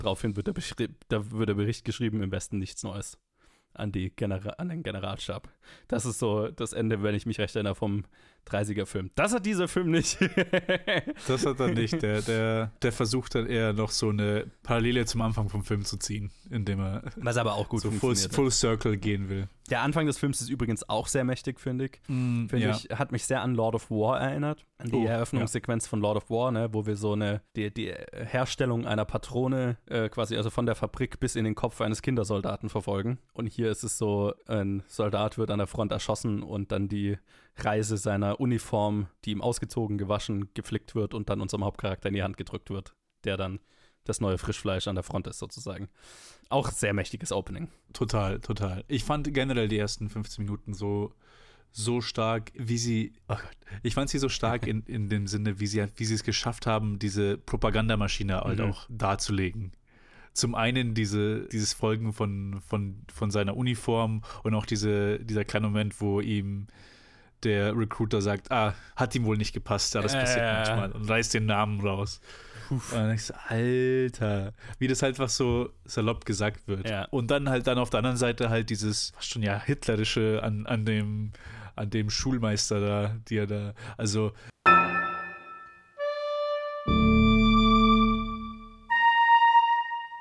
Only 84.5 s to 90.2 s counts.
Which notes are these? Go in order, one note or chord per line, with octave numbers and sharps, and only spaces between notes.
E6 A6 D#7
D5
D1 A3 D6
A#5